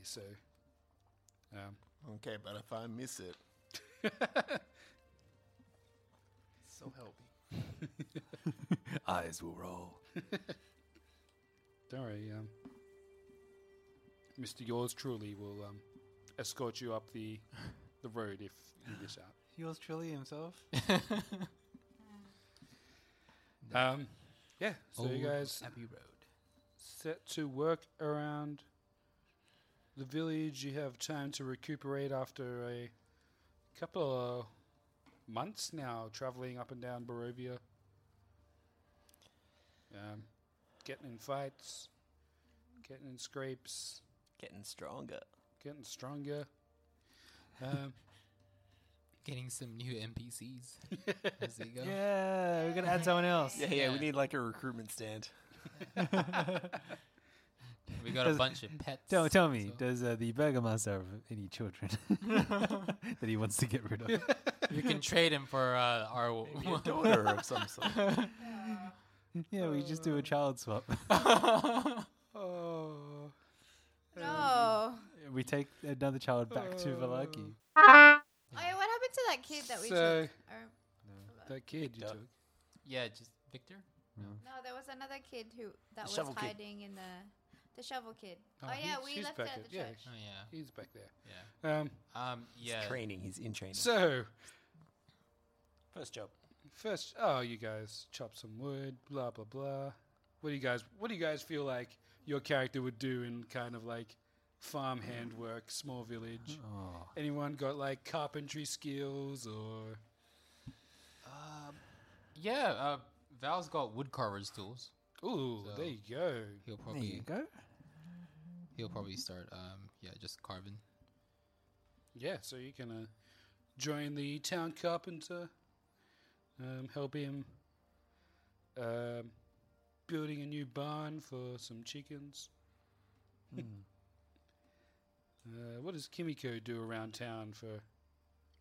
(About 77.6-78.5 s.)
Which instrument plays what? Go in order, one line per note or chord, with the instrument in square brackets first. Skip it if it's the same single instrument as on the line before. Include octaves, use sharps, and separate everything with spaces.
[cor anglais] D#4
G#4
C4
D4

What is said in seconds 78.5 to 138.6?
Oh, yeah, what happened to that kid that we So- took? Or, that kid you Victor. took. yeah, just Victor. no, there was another kid who that was shovel kid. hiding in the the shovel kid. Oh, Oh, yeah, he's- we he's left it back at the there, yeah. church. Oh yeah, He's back there. yeah. Um, Um, yeah. Training, he's in training. so First job. First, oh, you guys chop some wood, blah blah blah. What do you guys? What do you guys feel like your character would do in kind of like farm hand work, small village? Oh. Anyone got like carpentry skills or? Yeah, uh, Val's got woodcarver's tools. Ooh, So- there you go. He'll There probably you go. he'll probably start. Um, yeah, just carving. Yeah, so you can uh, join the town carpenter, um, help him um, building a new barn for some chickens. Uh, what does Kimiko do around town for